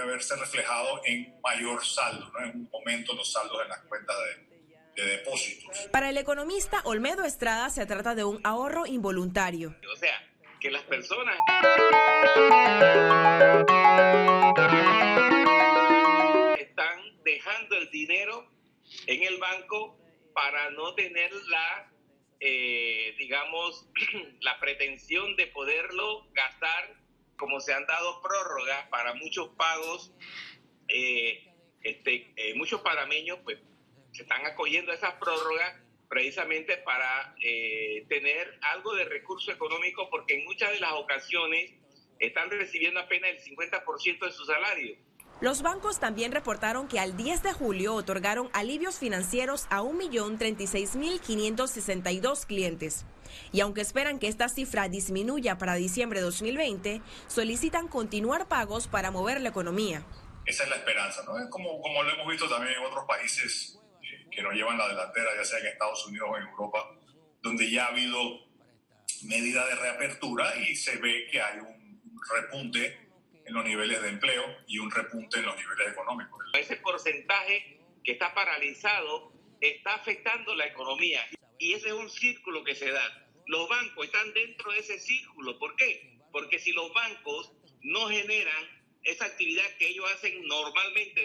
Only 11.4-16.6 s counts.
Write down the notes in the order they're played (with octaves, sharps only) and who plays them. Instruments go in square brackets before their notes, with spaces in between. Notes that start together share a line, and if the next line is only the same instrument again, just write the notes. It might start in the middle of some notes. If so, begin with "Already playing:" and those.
Already playing: [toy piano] A5
[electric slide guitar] F#4 [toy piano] F#5
[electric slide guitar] E4 [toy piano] C#5
[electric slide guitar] E4 [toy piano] A4
[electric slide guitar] D#4 [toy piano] A5
[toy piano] F#5
[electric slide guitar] D#4 [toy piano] C#5
[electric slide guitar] C#4 [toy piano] A4
[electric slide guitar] B3 [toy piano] A5
[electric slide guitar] G#3 [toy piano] F#5
[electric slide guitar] E3 [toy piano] C#5
[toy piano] G#4
C#6
G#5
C#5
G#4
[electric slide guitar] F#3 [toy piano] C#6
[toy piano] G#5
C#5
G#4
C#6
G#5
[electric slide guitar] D#3 [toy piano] B4
[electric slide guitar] E3 [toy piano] E4
[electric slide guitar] F#3
[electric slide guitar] A3 [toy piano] C#6
[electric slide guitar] G#3 [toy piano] F#5
[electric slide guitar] B3 [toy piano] B4
[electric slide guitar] C#4 [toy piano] E4
[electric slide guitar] D#4 [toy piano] C#6
[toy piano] F#5
B4
E4
C#6
F#5
F#4